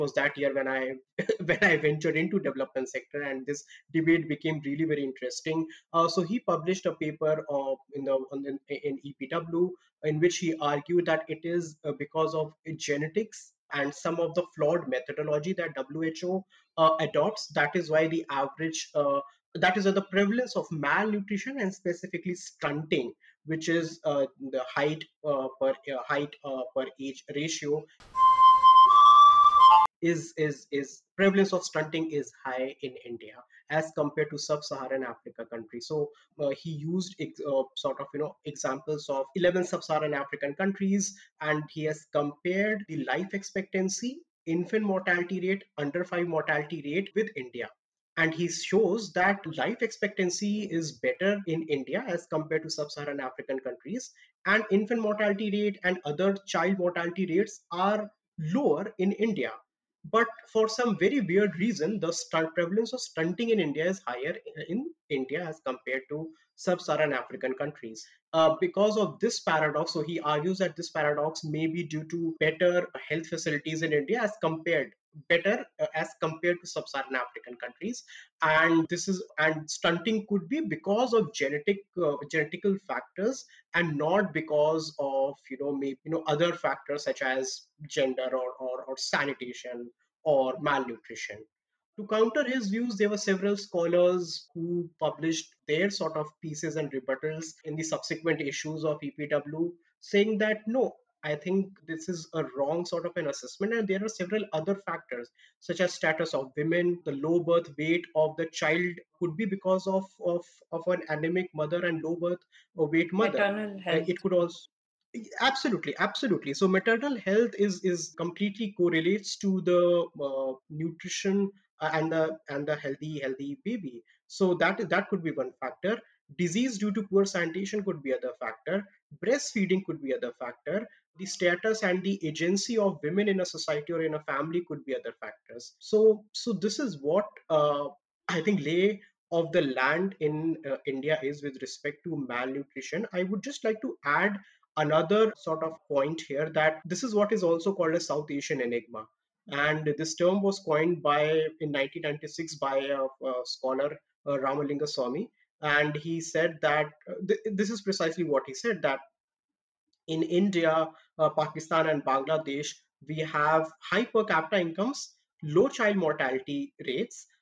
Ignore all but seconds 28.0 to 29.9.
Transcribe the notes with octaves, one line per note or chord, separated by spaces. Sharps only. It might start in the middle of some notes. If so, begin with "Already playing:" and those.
C6
D6
C6
A5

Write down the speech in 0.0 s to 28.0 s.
was that year when i when i ventured into development sector and this debate became really very interesting. Uh, so he published a paper uh, in the in, in epw in which he argued that it is uh, because of genetics and some of the flawed methodology that WHO uh, adopts. That is why the average, uh, that is the prevalence of malnutrition and specifically stunting, which is uh, the height uh, per uh, height uh, per age ratio,